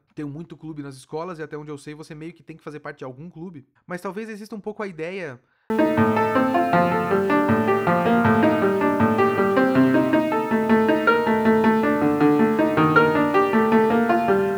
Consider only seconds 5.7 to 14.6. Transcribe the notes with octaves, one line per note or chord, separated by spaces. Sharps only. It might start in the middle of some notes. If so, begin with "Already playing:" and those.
Already playing: A3
D#4
A2
A4
C4
F4
F3
A4
G3
D4
A2
G4
F3
A#3
A2
D#4
G3
D4
A2
G4
G3
C4
C3
D#4
D#4
A4
A3
A3
D#4
A#4
A3
A3
A3
D4
D3
D3
A3
D#4
D#3
A#4
D4
G4
A3
A3
A#3
F4
G3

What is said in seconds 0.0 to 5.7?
Tem muito clube nas escolas e até onde eu sei você meio que tem que fazer parte de algum clube. Mas talvez exista um pouco a ideia